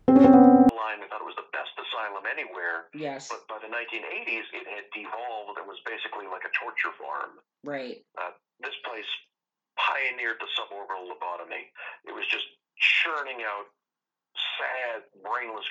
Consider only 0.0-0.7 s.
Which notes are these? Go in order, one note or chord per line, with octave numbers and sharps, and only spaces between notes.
C4
C#4
C4
B3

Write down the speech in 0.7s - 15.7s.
line. We thought it was the best asylum anywhere. Yes, But by the 1980s, it had devolved and was basically like a torture farm. right. This place pioneered the suborbital lobotomy. It was just churning out sad, brainless